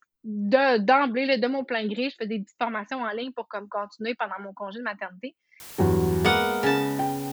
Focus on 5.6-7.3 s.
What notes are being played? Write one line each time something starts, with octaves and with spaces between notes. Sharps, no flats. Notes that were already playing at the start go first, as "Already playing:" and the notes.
E2 G2 F#3
G#3 A#3 B3 F#5
C#3 A5
G5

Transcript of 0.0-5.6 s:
d'emblée, de, mon plein gré, je faisais des formations en ligne pour comme continuer pendant mon congé de maternité.